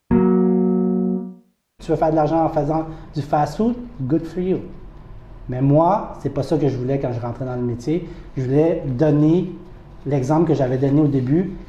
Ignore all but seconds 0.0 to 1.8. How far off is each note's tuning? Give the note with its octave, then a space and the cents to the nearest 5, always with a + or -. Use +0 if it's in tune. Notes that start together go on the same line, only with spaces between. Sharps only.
F#3 +0 A#3 +15